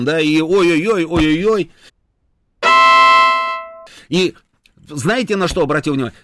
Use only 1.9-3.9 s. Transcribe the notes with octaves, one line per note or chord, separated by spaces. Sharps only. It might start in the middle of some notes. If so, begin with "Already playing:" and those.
E5 C6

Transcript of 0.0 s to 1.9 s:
да, и ой-ой-ой, ой-ой-ой.